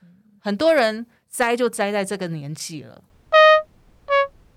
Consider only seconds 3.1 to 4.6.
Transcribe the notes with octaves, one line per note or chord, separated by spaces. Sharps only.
D#5
C#5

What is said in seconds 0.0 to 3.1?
很多人栽就栽在这个年纪了。